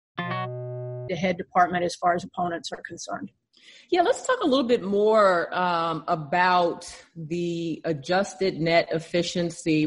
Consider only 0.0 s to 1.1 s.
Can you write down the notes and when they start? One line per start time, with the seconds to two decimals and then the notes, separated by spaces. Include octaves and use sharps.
0.18 B2 F3 F4
0.31 F#3 F#4